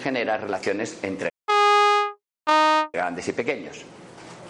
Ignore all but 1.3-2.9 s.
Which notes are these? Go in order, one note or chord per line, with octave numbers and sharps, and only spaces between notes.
G#4
D#4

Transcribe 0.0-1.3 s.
genera es relaciones entre